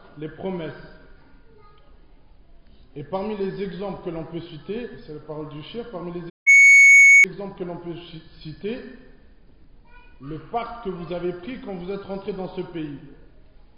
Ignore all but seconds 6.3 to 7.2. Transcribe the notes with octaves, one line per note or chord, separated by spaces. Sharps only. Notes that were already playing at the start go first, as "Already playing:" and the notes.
C#7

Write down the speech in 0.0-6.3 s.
les promesses. Et parmi les exemples que l'on peut citer, c'est la parole du chef, parmi les